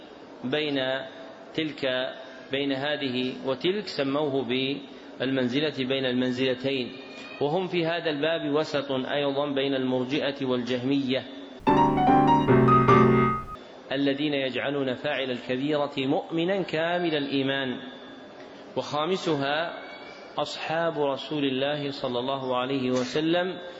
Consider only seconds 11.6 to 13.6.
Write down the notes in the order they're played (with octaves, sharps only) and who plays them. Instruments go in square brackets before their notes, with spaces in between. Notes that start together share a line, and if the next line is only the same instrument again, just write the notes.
[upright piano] D2 D3 G3 C4 A5
A#5
F#5
D2 D3 G3 C4 G5
A#5
C2 C3 F#3 A3
D#6
C2 C3 F#3 A3 D6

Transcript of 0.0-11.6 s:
بين تلك بين هذه وتلك سموه بالمنزلة بين المنزلتين. وهم في هذا الباب وسط أيضا بين المرجئة والجهمية